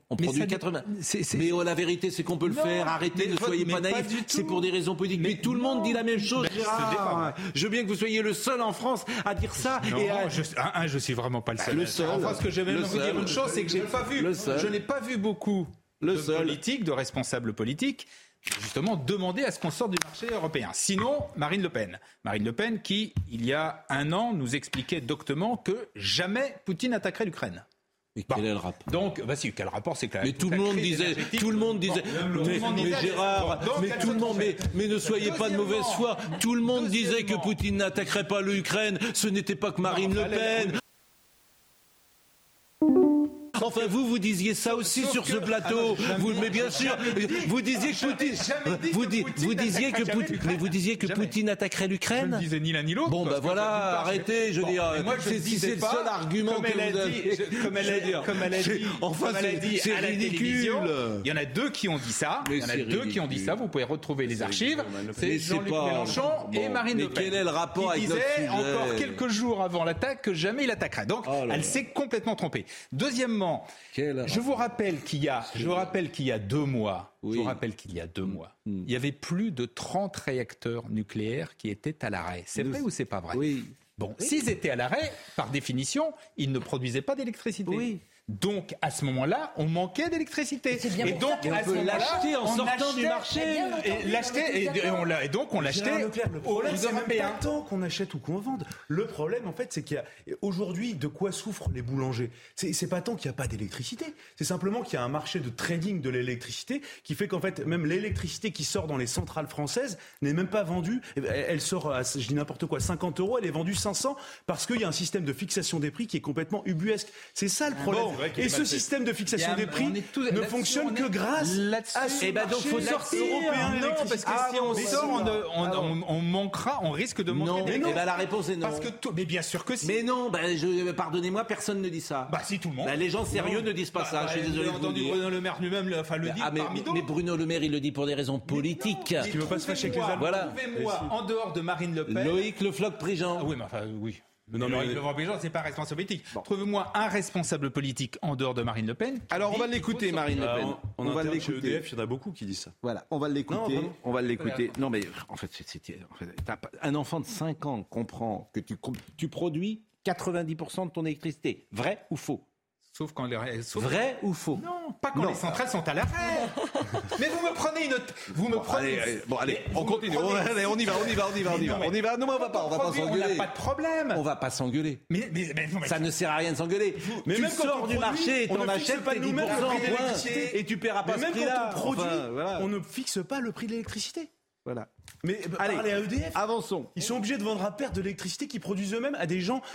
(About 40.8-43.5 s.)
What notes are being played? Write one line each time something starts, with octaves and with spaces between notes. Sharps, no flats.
D#4
C4
F#4
D4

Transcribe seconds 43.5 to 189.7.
Enfin, vous, vous disiez ça aussi sur ce plateau. Vous, mais bien sûr, vous disiez que Poutine, vous, vous disiez que Poutine, mais vous disiez que Poutine attaquerait l'Ukraine. Je disais ni l'un ni l'autre. Bon, ben voilà, arrêtez. Je veux dire, si c'est le seul argument que vous avez, comme elle a dit, comme elle a dit, enfin, c'est ridicule. Il y en a deux qui ont dit ça. Il y en a deux qui ont dit ça. Vous pouvez retrouver les archives. C'est Jean-Luc Mélenchon et Marine Le Pen. Quel est le rapport avec notre sujet encore quelques jours avant l'attaque que jamais il attaquerait. Donc, oh elle s'est complètement trompée. Deuxièmement, je vous rappelle qu'il y a, je vous rappelle qu'il y a deux mois, je vous rappelle qu'il y a deux mois, hmm. il y avait plus de 30 réacteurs nucléaires qui étaient à l'arrêt. C'est vrai ou c'est pas vrai? Oui. Bon, s'ils étaient à l'arrêt, par définition, ils ne produisaient pas d'électricité. Oui. Donc à ce moment-là, on manquait d'électricité. Et donc on peut l'acheter en sortant du marché. Et l'acheter et, on et, donc on l'achetait. Le problème c'est même pas tant qu'on achète ou qu'on vende. Le problème en fait c'est qu'il y a aujourd'hui de quoi souffrent les boulangers? C'est pas tant qu'il n'y a pas d'électricité. C'est simplement qu'il y a un marché de trading de l'électricité qui fait qu'en fait même l'électricité qui sort dans les centrales françaises n'est même pas vendue. Elle sort à, je dis n'importe quoi 50 euros, elle est vendue 500 parce qu'il y a un système de fixation des prix qui est complètement ubuesque. C'est ça le problème. Et ce système de fixation des prix ne fonctionne que grâce à ce Et ben donc faut sortir européen Non, parce que ah si on sort, on, manquera, on risque de manquer. Non, mais eh ben la réponse est non. Parce que mais bien sûr que si. Mais non, ben je, pardonnez-moi, personne ne dit ça. Bah si tout le monde. Ben, les gens sérieux ne disent pas ça. je suis bah, désolé. entendu Bruno Le Maire lui-même, enfin le dit ah, mais, mais Bruno Le Maire, il le dit pour des raisons politiques. Parce qu'il veut pas se fâcher avec les Allemands. Voilà. Prouvez-moi en dehors de Marine Le Pen. Loïc Le Floc Prigent. Ah oui, mais enfin oui. Non, mais le c'est pas responsable politique. Trouve-moi un responsable politique en dehors de Marine Le Pen. Alors on va l'écouter, Marine Le Pen. on, va l'écouter. EDF, il y en a beaucoup qui disent ça. Voilà, on va l'écouter. On va l'écouter. Non, mais en fait, c'est un enfant de 5 ans comprend que tu, tu produis 90% de ton électricité. Vrai ou faux? Sauf quand les sauf... Vrai ou faux? Non, pas quand les centrales sont à l'arrêt. mais vous me prenez une vous me prenez allez, bon allez, on continue. On, allez, on y va, on y va, on y va, on y va. On y va. Non, mais on va pas, on va pas s'engueuler. On n'a pas de problème. On va pas s'engueuler. Mais, mais, mais, ça ne sert à rien de s'engueuler. Mais tu même sors du marché et t'en achètes pas 10% point et tu paieras pas ce prix-là. On ne fixe pas le prix de l'électricité. Voilà. Mais Allez, parlez à EDF. Avançons. Ils sont obligés de vendre à perte de l'électricité qu'ils produisent eux-mêmes à des gens